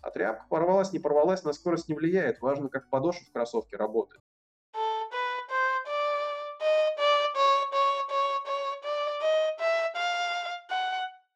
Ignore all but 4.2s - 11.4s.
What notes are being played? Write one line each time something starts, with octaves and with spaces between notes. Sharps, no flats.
A4
B4
C5
D5
D#5
D5
C#5
C#5
C#5
C#5
D5
D#5
E5
F5
F#5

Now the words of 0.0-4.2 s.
А тряпка порвалась, не порвалась, на скорость не влияет. Важно, как подошва в кроссовке работает.